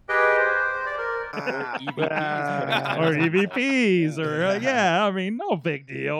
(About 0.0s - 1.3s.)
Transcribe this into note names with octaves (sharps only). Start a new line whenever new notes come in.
G4 G#4 B4 D#5 G5
C5
D5
A#4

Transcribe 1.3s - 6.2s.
Ah. or EVPs, or uh, yeah. I mean, no big deal.